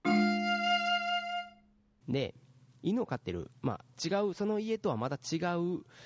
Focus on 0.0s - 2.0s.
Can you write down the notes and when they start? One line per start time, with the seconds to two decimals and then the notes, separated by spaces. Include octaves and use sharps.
0.05 G#3 D4 F4 F5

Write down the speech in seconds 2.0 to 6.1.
で、犬を飼ってる、まあ、違う、その家とはまた違う、